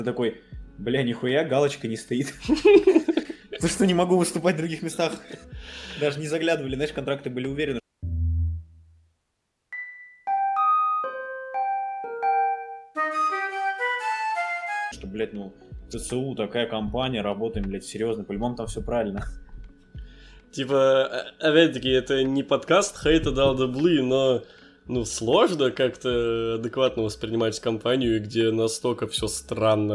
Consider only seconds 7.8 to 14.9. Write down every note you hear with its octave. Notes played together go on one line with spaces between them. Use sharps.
E2
B6
G5
D#6
C5
G5
A#4
G5
D#4
D#6
G4
G5
B4
A5
F5
G#5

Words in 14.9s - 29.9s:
что, блядь, ну, ЦЦУ, такая компания, работаем, блядь, серьезно, по-любому там все правильно. Типа, опять-таки, это не подкаст хейта дал даблы, но ну, сложно как-то адекватно воспринимать компанию, где настолько все странно